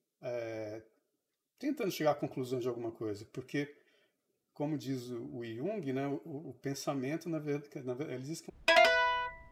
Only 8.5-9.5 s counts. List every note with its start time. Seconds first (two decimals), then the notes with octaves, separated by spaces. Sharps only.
8.68 E4
8.76 F4
8.85 B4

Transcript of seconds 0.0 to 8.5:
É, tentando chegar à conclusão de alguma coisa, porque, como diz o, Jung, né, o, o pensamento, na verdade, na verdade, ele diz que